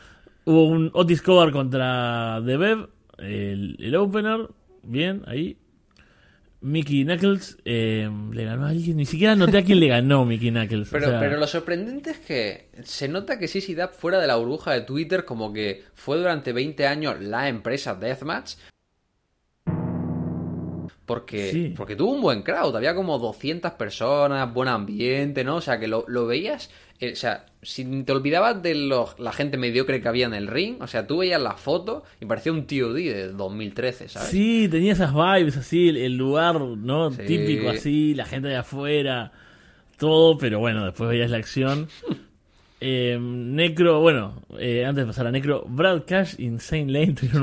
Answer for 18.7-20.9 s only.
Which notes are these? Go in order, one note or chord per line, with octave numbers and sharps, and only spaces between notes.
F#2 B2 D#3 F3